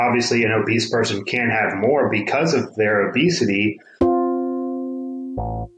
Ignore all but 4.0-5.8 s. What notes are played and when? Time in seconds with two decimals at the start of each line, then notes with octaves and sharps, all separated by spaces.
4.01 C4 F4
5.37 A1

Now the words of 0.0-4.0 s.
Obviously, an obese person can have more because of their obesity,